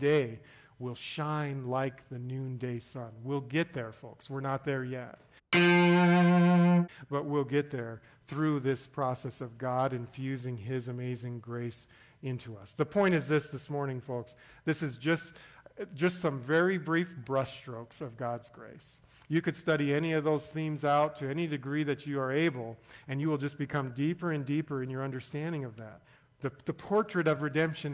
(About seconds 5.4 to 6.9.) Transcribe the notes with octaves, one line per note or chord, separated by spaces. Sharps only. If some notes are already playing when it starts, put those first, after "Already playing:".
F3